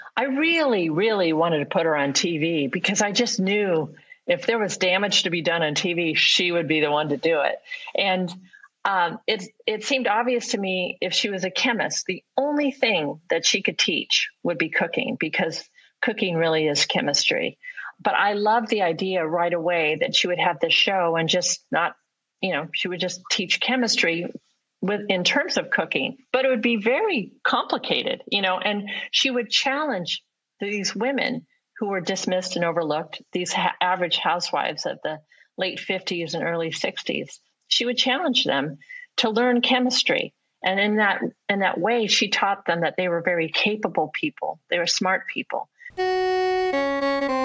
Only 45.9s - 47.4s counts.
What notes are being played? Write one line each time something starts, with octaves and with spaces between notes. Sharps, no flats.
F#4
C#4
C#4
C#4
C4